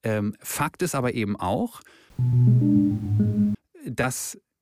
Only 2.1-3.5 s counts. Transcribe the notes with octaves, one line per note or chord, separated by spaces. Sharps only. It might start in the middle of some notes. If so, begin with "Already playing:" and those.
B2
B2
G#3
D4
A2
A2
G#2
G#3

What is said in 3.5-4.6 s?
dass